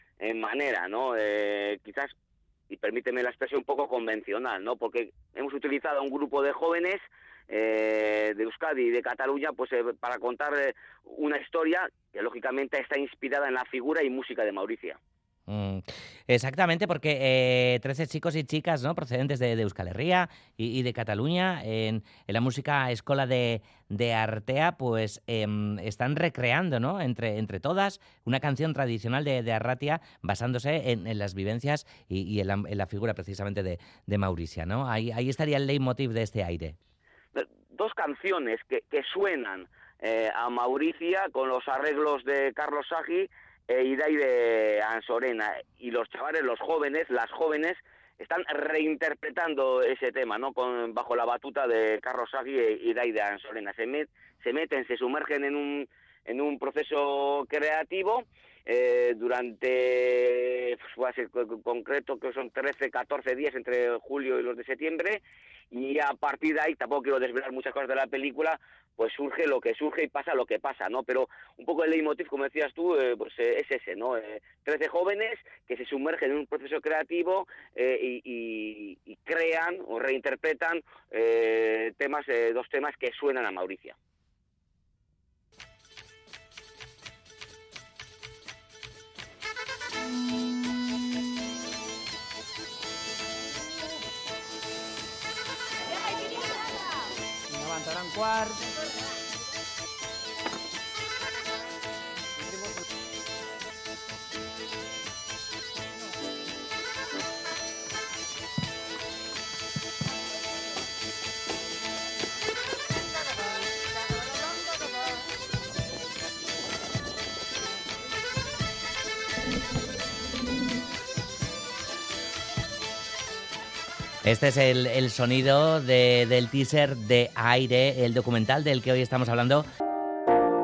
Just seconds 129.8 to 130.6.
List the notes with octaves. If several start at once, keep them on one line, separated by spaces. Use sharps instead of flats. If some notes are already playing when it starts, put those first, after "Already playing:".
Already playing: D#4 G4 D5 F5
F3 A#3 D4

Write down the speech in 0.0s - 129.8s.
eh, manera, ¿no? quizás, y permíteme la expresión un poco convencional, ¿no? porque hemos utilizado a un grupo de jóvenes de Euskadi y de Cataluña pues para contar una historia que lógicamente está inspirada en la figura y música de Mauricia. Mm, exactamente, porque 13 eh, chicos y chicas ¿no? procedentes de, Euskal Herria y, de Cataluña en, la música escola de, Artea, pues em, están recreando ¿no? entre, entre todas una canción tradicional de, Arratia basándose en, las vivencias y, en, la, figura precisamente de, Mauricia. ¿no? Ahí, ahí estaría el leitmotiv de este aire. Dos canciones que, suenan eh, a Mauricia con los arreglos de Carlos Sagi e Idai de Ansorena y los chavales, los jóvenes, las jóvenes están reinterpretando ese tema, ¿no? Con, bajo la batuta de Carlos Sagui e Idai de Ansorena. Se, se meten, se sumergen en un, en un proceso creativo eh, durante, pues, concreto, que son 13, 14 días entre julio y los de septiembre, y a partir de ahí, tampoco quiero desvelar muchas cosas de la película, pues surge lo que surge y pasa lo que pasa, ¿no? Pero un poco el leitmotiv, como decías tú, eh, pues eh, es ese, ¿no? Eh, trece jóvenes que se sumergen en un proceso creativo y, y, crean o reinterpretan temas, dos temas que suenan a Mauricia. cuarto. Este es el, sonido del teaser de Aire, el documental del que hoy estamos hablando